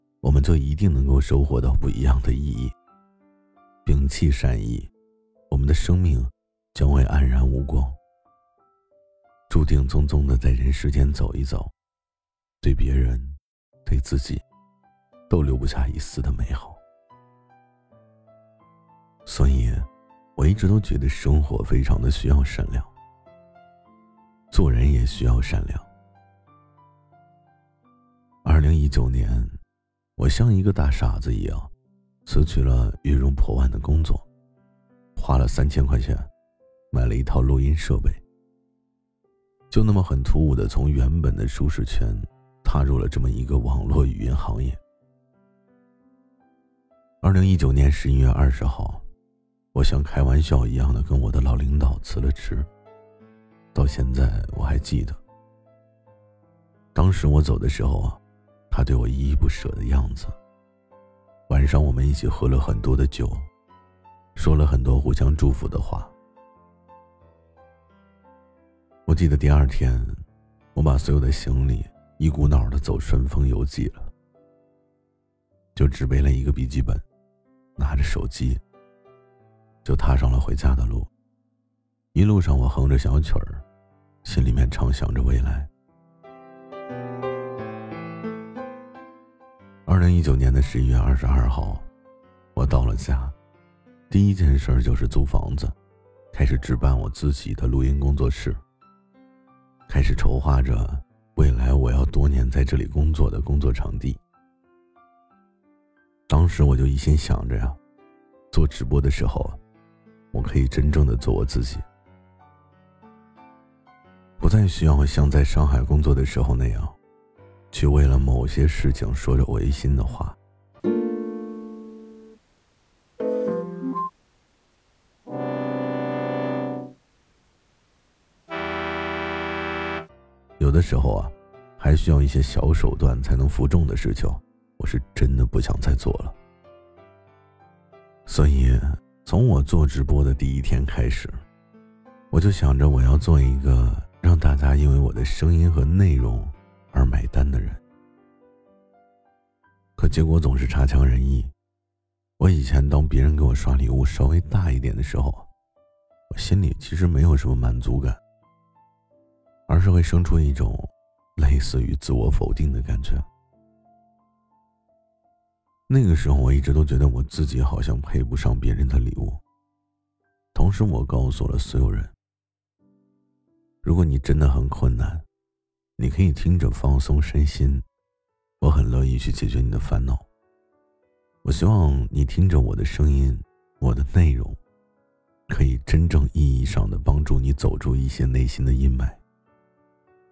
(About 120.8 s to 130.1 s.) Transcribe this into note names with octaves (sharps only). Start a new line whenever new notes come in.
A3 A#3 D4 F4
A3 C4 D#4 B4
F3 G3
C4
C6
C3 F#3 G#3 B3 C4 D4
E2 G3 E4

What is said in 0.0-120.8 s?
我们就一定能够收获到不一样的意义。摒弃善意，我们的生命将会黯然无光，注定匆匆的在人世间走一走，对别人、对自己，都留不下一丝的美好。所以，我一直都觉得生活非常的需要善良，做人也需要善良。二零一九年，我像一个大傻子一样，辞去了月入破万的工作，花了三千块钱，买了一套录音设备。就那么很突兀的从原本的舒适圈，踏入了这么一个网络语音行业。二零一九年十一月二十号，我像开玩笑一样的跟我的老领导辞了职。到现在我还记得，当时我走的时候啊。他对我依依不舍的样子。晚上我们一起喝了很多的酒，说了很多互相祝福的话。我记得第二天，我把所有的行李一股脑的走顺丰邮寄了，就只背了一个笔记本，拿着手机，就踏上了回家的路。一路上我哼着小曲儿，心里面畅想着未来。二零一九年的十一月二十二号，我到了家，第一件事就是租房子，开始置办我自己的录音工作室，开始筹划着未来我要多年在这里工作的工作场地。当时我就一心想着呀，做直播的时候，我可以真正的做我自己，不再需要像在上海工作的时候那样。去为了某些事情说着违心的话，